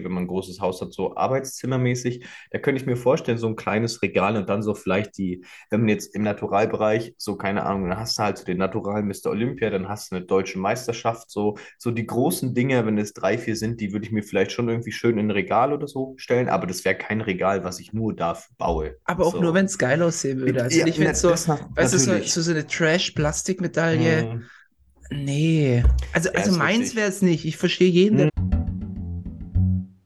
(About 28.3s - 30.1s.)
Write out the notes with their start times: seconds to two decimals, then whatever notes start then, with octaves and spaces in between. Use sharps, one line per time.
28.37 F#2
28.52 E2
28.67 F#2
28.81 F#2
28.96 F2
29.25 E2
29.40 F2
29.55 F#2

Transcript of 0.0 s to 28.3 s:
wenn man ein großes Haus hat, so arbeitszimmermäßig, da könnte ich mir vorstellen, so ein kleines Regal und dann so vielleicht die, wenn man jetzt im Naturalbereich, so keine Ahnung, dann hast du halt so den Natural Mr. Olympia, dann hast du eine deutsche Meisterschaft, so, so die großen Dinge, wenn es drei, vier sind, die würde ich mir vielleicht schon irgendwie schön in ein Regal oder so stellen, aber das wäre kein Regal, was ich nur dafür baue. Aber auch so. nur, wenn es geil aussehen würde. Also Ja, nicht, wenn es so, weißt du, so, so eine Trash-Plastikmedaille. Mhm. Nee. Also, also meins wäre es nicht. Ich verstehe jeden, der Mhm.